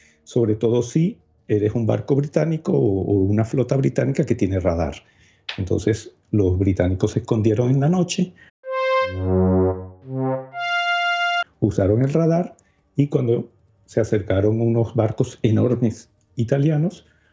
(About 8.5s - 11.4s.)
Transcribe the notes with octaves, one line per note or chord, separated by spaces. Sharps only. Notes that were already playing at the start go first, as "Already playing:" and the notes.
C5
F#2
C3
F5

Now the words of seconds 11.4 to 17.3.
usaron el radar y cuando se acercaron unos barcos enormes italianos,